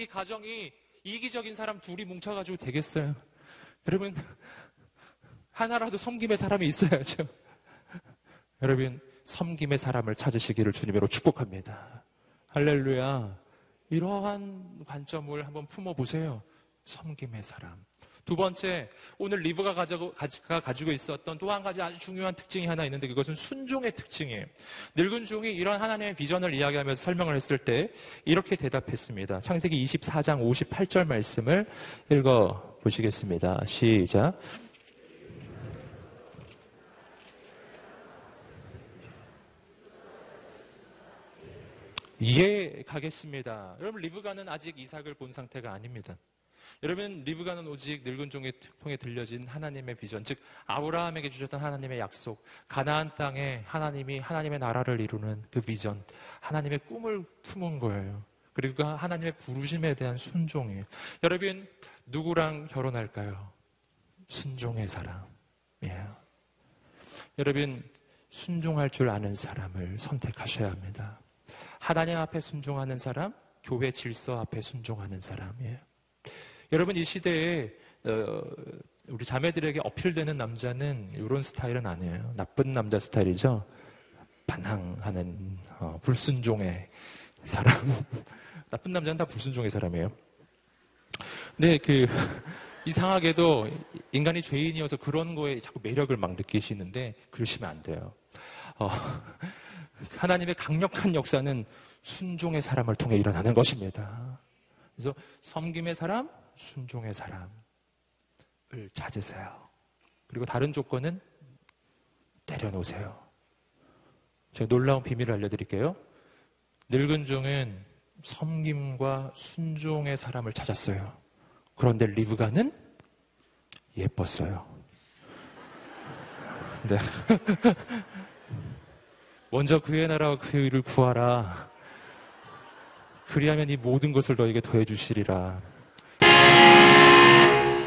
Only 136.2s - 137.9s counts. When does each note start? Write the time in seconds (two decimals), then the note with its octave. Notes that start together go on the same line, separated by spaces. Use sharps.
136.22 F4 G#4